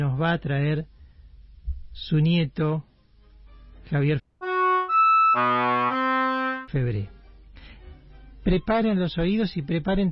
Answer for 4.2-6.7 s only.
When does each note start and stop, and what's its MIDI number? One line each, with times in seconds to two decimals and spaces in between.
4.42 4.81 66
4.89 5.34 88
5.34 5.86 47
5.90 6.57 60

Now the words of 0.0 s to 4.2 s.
nos va a traer su nieto Javier